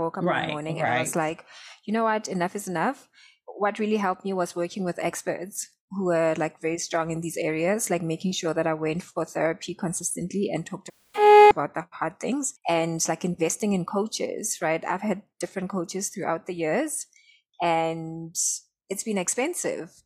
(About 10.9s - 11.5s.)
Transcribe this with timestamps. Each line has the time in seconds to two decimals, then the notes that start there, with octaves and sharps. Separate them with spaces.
11.19 G#4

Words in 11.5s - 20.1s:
about the hard things and like investing in coaches, right? I've had different coaches throughout the years and it's been expensive,